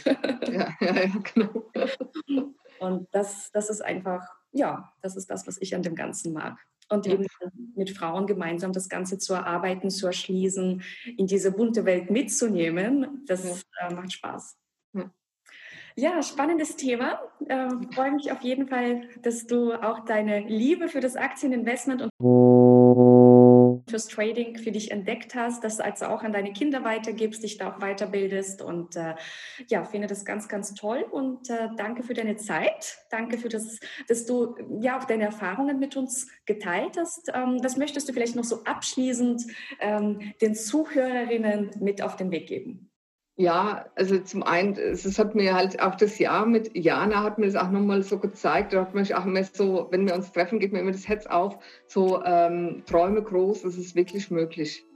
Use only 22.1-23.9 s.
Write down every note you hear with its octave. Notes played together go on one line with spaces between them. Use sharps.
B2
B2